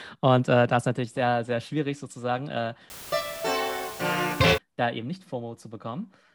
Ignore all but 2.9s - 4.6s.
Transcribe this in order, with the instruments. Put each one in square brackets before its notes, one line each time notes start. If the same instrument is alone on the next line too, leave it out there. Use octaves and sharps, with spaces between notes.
[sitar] D5 E5
C4 F#4 A4
A#2 D3 F3
[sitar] C3 F#3 G3 [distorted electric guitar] A4 C5